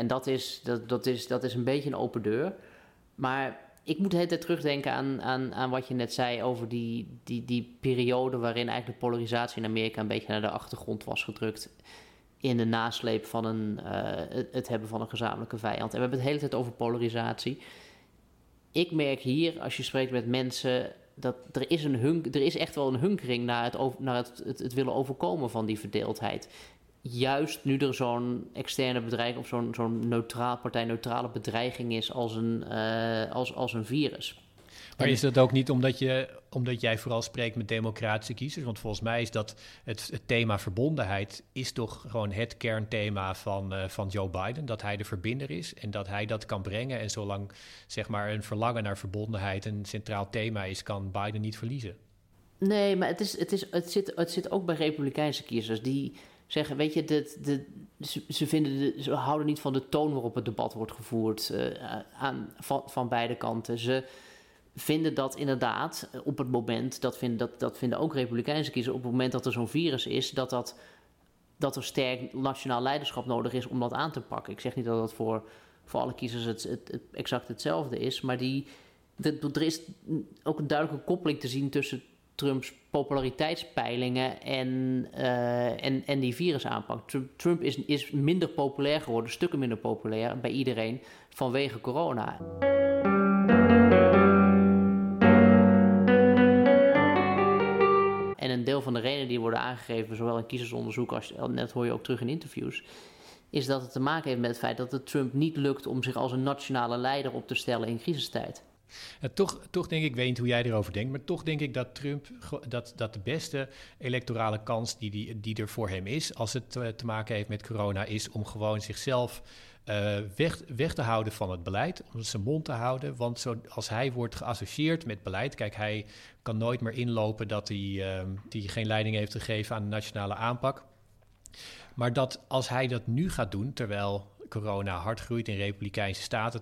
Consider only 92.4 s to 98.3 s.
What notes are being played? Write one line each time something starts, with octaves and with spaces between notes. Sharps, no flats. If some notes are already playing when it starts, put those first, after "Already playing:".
Already playing: F#2 E3
C#4
G3
F#2 E3 A#3
A#3
F#3
G3
G2 F#3 A#3
B3
B3
C#4
G2 D3 F#3 D4
F#4
G4
A#4
G4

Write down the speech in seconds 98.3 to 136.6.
En een deel van de redenen die worden aangegeven, zowel in kiezersonderzoek als net hoor je ook terug in interviews, is dat het te maken heeft met het feit dat het Trump niet lukt om zich als een nationale leider op te stellen in crisistijd. Toch, toch denk ik, ik weet niet hoe jij erover denkt, maar toch denk ik dat Trump, dat, dat de beste electorale kans die, die, die er voor hem is, als het te, te maken heeft met corona, is om gewoon zichzelf uh, weg, weg te houden van het beleid, om zijn mond te houden. Want zo, als hij wordt geassocieerd met beleid, kijk, hij kan nooit meer inlopen dat hij, uh, die geen leiding heeft gegeven aan de nationale aanpak. Maar dat als hij dat nu gaat doen, terwijl corona hard groeit in Republikeinse staten,